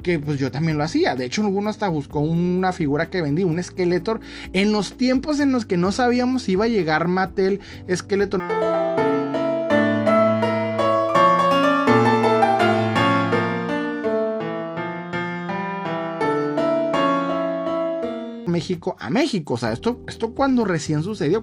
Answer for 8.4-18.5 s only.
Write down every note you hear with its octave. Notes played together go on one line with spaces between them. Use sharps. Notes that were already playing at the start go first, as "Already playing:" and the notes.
Already playing: F3
A4
E4
G4
C#3 A4
A#3 E4 A#4
A2 D4 D5
A2 E4 E5
E4 A#4 A#5
E4 C#5 C#6
D6
F3 C#5 C#6
C#5 C#6
C#4
D5 D6
A#2 A4 A5
A4 A5
E4 A4 A5
G4 G5
A2 F4 F5
F3 C#4 C#5
F3 A#3 A#4
D4
A3
E3
F3
F3
G3
E3
D3 A4
A#3 E4 A#4
F3 C#4 C#5
E4
E4
A#3